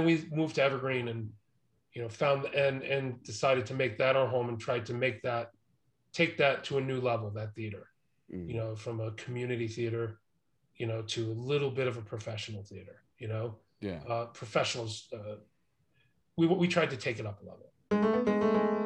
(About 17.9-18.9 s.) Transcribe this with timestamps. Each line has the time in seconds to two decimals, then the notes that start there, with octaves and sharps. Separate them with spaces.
17.91 G#3
18.02 A3
18.13 B3
18.27 G#3
18.41 A3
18.54 G#3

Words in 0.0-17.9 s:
we moved to Evergreen and you know found and and decided to make that our home and tried to make that take that to a new level that theater Mhm. you know from a community theater you know to a little bit of a professional theater you know yeah. uh, professionals uh, we we tried to take it up a level